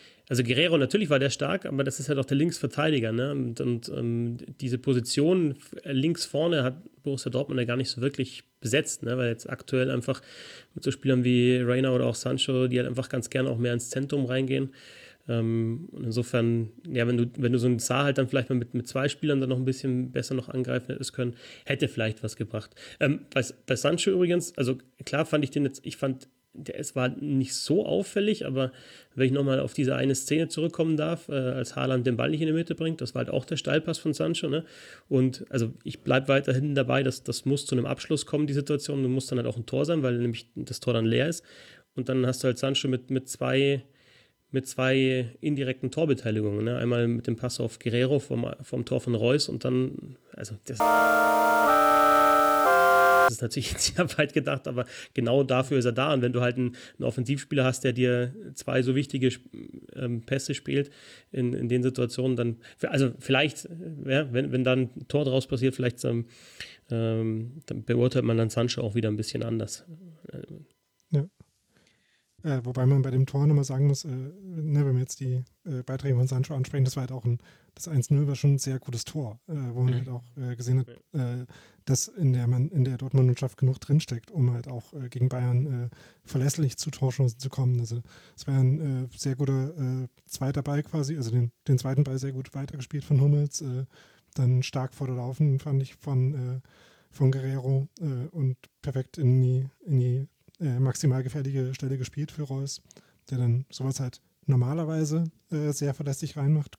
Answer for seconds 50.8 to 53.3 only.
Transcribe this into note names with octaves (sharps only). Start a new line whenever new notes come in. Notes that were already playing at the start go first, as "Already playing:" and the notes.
Already playing: A3 D#4 A#4 D5 F5
D4 A4 D#5 G5
G4 C5 F5